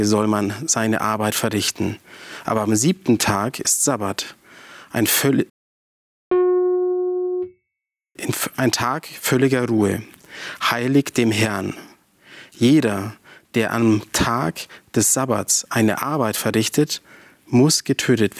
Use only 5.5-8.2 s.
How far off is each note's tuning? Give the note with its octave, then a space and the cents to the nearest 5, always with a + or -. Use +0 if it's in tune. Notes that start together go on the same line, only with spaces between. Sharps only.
F#4 -35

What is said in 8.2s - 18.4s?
ein Tag völliger Ruhe, heilig dem Herrn. Jeder, der am Tag des Sabbats eine Arbeit verrichtet, muss getötet